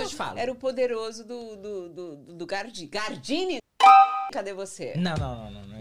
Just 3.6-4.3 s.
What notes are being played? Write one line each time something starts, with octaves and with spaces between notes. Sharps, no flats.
G5 B5 D#6 E6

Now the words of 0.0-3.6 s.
eu te o- falo. era o poderoso do, do, do, do Gardini. Gardini,